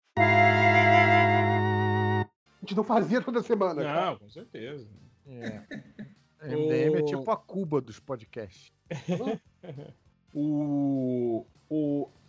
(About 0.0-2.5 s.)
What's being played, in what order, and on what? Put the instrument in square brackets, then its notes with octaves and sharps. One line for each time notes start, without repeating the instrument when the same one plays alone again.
[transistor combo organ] G#2 F#4 A#5 [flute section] E4 F5